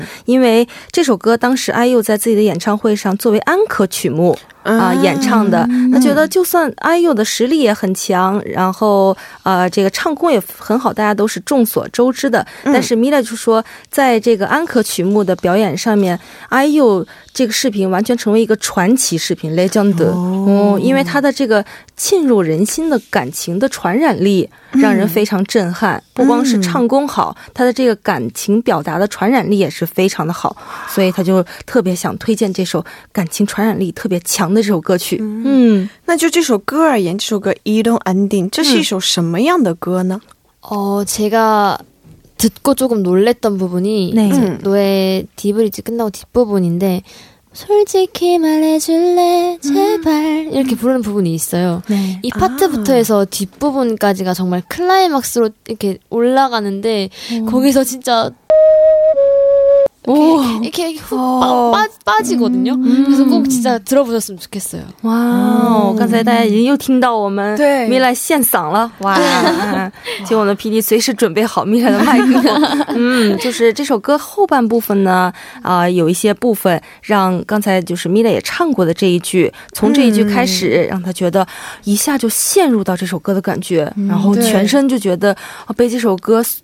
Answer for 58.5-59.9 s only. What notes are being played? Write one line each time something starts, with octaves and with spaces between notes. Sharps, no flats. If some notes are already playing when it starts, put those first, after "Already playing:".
Already playing: D#5
C#5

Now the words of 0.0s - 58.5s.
嗯因为这首歌当时 IU 在自己的演唱会上作为安可曲目。啊、演唱的，他觉得就算 IU 的实力也很强，然后呃，这个唱功也很好，大家都是众所周知的。但是 Mila 就说，在这个安可曲目的表演上面，IU 这个视频完全成为一个传奇视频，legend 哦，因为他的这个 沁入人心的感情的传染力，让人非常震撼。不光是唱功好，他的这个感情表达的传染力也是非常的好，所以他就特别想推荐这首感情传染力特别强的这首歌曲。嗯，那就这首歌而言，这首歌《Iron Ending》这是一首什么样的歌呢？ 어 제가 듣고 조금 놀랬던 부분이 네. 이제 음. 노래 디브리지 끝나고 뒷부분인데 솔직히 말해줄래 제발 이렇게 부르는 부분이 있어요. 네. 이 파트부터 해서 뒷부분까지가 정말 클라이막스로 이렇게 올라가는데 거기서 진짜